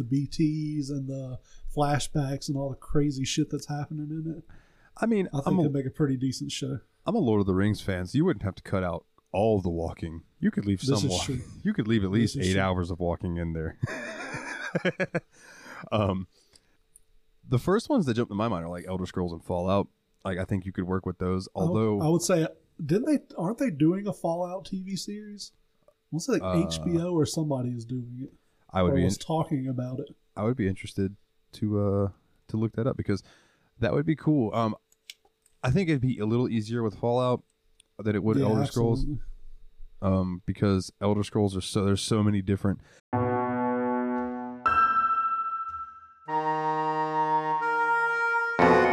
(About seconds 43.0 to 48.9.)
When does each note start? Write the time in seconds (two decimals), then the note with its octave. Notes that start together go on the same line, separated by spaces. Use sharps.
43.13 B2
44.66 E6 G6
46.28 D#3 A#5
47.61 A#4
48.59 F2 B2 F4 F#4 F#5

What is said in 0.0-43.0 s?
BTs and the flashbacks and all the crazy shit that's happening in it. I mean, I think a, it'd make a pretty decent show. I'm a Lord of the Rings fan, so you wouldn't have to cut out all the walking. You could leave This some walking. You could leave at least eight true. hours of walking in there. um, the first ones that jump to my mind are like Elder Scrolls and Fallout. Like I think you could work with those. Although I would say, didn't they? Aren't they doing a Fallout TV series? To say like HBO or somebody is doing it. I would be was talking about it. I would be interested to uh to look that up because that would be cool. Um, I think it'd be a little easier with Fallout than it would Yeah, Elder Scrolls. Um, because Elder Scrolls are so there's so many different.